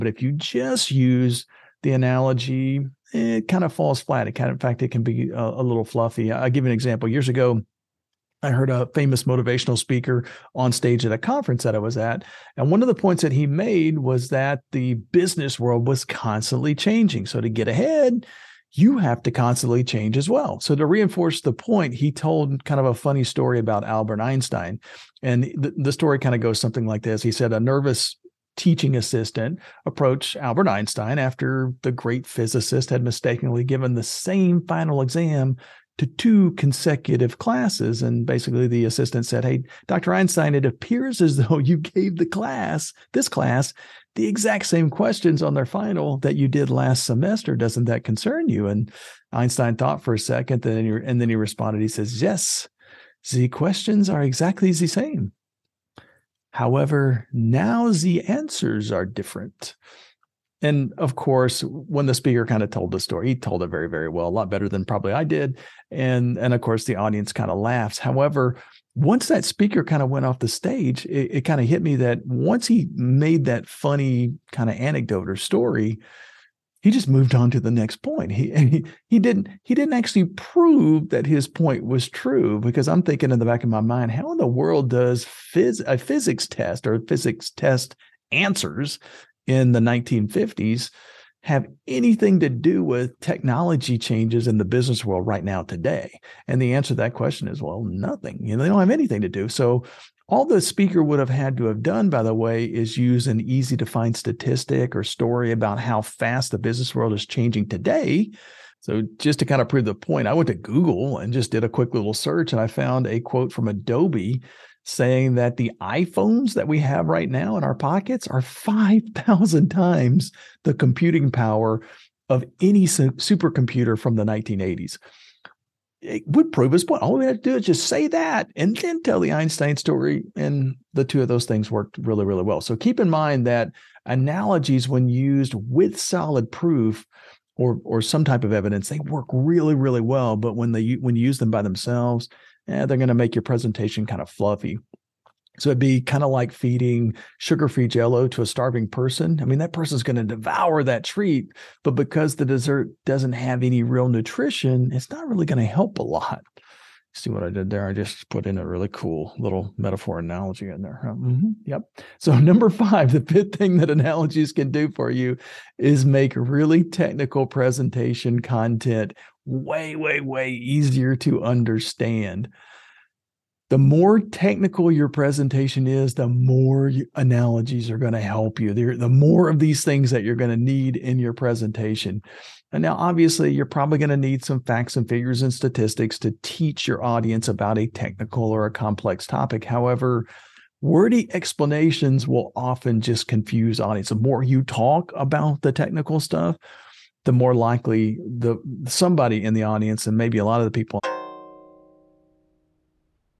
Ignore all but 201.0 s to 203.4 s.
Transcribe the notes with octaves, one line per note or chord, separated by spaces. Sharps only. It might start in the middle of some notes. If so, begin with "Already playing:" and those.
D#3 F#3 C5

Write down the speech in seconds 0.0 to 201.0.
But if you just use the analogy, it kind of falls flat. It kind of, in fact, it can be a, a little fluffy. I'll give you an example. Years ago, I heard a famous motivational speaker on stage at a conference that I was at. And one of the points that he made was that the business world was constantly changing. So to get ahead, you have to constantly change as well. So to reinforce the point, he told kind of a funny story about Albert Einstein. And the, the story kind of goes something like this. He said a nervous teaching assistant approached Albert Einstein after the great physicist had mistakenly given the same final exam to two consecutive classes. And basically, the assistant said, Hey, Dr. Einstein, it appears as though you gave the class, this class, the exact same questions on their final that you did last semester. Doesn't that concern you? And Einstein thought for a second, then he, and then he responded, He says, Yes, the questions are exactly the same. However, now the answers are different. And of course, when the speaker kind of told the story, he told it very, very well, a lot better than probably I did. And and of course, the audience kind of laughs. However, once that speaker kind of went off the stage, it, it kind of hit me that once he made that funny kind of anecdote or story, he just moved on to the next point. He, he he didn't he didn't actually prove that his point was true because I'm thinking in the back of my mind, how in the world does phys, a physics test or physics test answers in the 1950s have anything to do with technology changes in the business world right now today? And the answer to that question is, well, nothing. You know, they don't have anything to do. So all the speaker would have had to have done, by the way, is use an easy to find statistic or story about how fast the business world is changing today. So just to kind of prove the point, I went to Google and just did a quick little search and I found a quote from Adobe saying that the iPhones that we have right now in our pockets are 5,000 times the computing power of any supercomputer from the 1980s. it would prove his point. All we had to do is just say that and then tell the Einstein story. And the two of those things worked really, really well. So keep in mind that analogies, when used with solid proof or or some type of evidence, they work really, really well. But when they when you use them by themselves, eh, they're going to make your presentation kind of fluffy. So it'd be kind of like feeding sugar-free jello to a starving person. I mean, that person's going to devour that treat, but because the dessert doesn't have any real nutrition, it's not really going to help a lot. See what I did there? I just put in a really cool little metaphor analogy in there. Mm-hmm. Yep. So, number five, the fifth thing that analogies can do for you is make really technical presentation content way, way, way easier to understand the more technical your presentation is, the more analogies are going to help you. The, the more of these things that you're going to need in your presentation. And now, obviously, you're probably going to need some facts and figures and statistics to teach your audience about a technical or a complex topic. However, wordy explanations will often just confuse audience. The more you talk about the technical stuff, the more likely the somebody in the audience and maybe a lot of the people